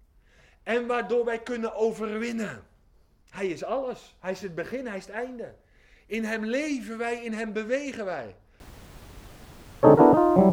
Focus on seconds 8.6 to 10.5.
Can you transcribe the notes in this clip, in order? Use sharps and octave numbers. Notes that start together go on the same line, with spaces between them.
D3 G#3 C4 D#4 A4 C#5
B3 D4 E4 F#4 A4 A#4
D#4 F4
F#3 G3 E4